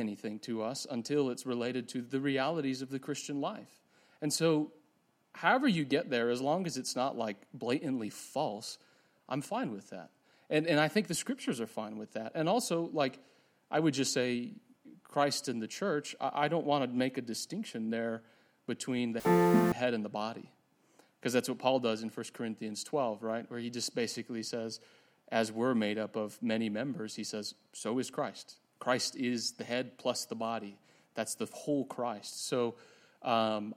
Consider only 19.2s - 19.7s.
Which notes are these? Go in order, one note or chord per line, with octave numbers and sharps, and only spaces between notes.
F3 A4
A3